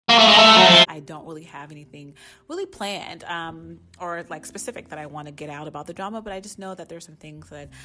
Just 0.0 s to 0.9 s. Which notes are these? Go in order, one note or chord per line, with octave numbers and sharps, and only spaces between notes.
A#3
A3
G#3
A3
F#3
F3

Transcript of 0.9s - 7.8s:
I don't really have anything really planned um, or like specific that I want to get out about the drama, but I just know that there's some things that